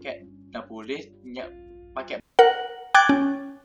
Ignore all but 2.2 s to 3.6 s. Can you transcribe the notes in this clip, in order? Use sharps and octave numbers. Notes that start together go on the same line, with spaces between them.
A#4 F#5
G5 D6 F#6 G#6 A6
C#4